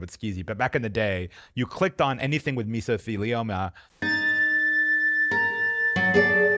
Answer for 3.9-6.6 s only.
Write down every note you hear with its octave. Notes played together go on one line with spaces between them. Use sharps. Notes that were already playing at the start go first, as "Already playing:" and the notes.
D#4 A6
A#4
F#3
G#4 A4 D5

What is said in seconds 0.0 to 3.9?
bit skeezy. But back in the day, you clicked on anything with mesothelioma,